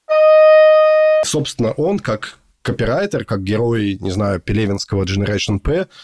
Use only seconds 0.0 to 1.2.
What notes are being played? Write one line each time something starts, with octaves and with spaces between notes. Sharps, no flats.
D#5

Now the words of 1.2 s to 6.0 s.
собственно, он, как копирайтер, как герой, не знаю, Пелевинского Generation P,